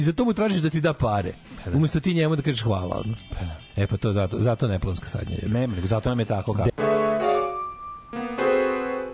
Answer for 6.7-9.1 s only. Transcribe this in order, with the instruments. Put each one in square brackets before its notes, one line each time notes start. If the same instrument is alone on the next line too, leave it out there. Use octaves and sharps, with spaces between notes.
[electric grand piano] D3 A3 G#4 B4 E5 C#6
F#4 G#4 C#5 D5 F5
D6
A#3 B3
C4 F#4 G#4 A4 B4 C5